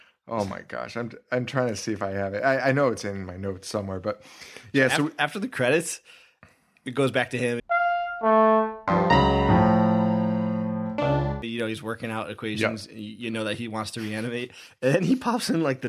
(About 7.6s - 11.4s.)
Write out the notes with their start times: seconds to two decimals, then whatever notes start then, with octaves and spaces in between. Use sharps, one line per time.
7.71 F5
8.23 A3
8.88 G2 F3 C6
9.10 C#2 F#3 A#5 B5
9.49 A2 F3
10.98 C#2 D4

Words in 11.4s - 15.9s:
You know, he's working out equations. You, you know that he wants to reanimate, and then he pops in like the